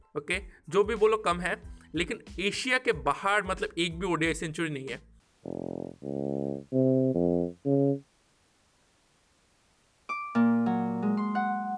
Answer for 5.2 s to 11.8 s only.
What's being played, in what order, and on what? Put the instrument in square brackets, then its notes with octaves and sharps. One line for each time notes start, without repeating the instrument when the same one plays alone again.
[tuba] F1
C#2
C3
F2
C#3
[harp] D6
A#2
F#3
G#3
C6
F#5